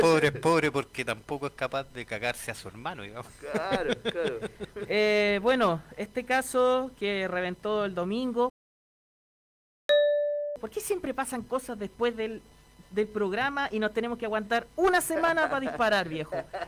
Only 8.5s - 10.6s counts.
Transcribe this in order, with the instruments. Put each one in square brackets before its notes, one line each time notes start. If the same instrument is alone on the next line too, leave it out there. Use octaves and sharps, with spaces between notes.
[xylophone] D5